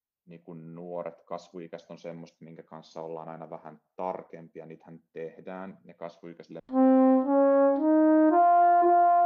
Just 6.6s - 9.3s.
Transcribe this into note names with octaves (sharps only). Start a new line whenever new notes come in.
C4
C#4
D#4
F4
F4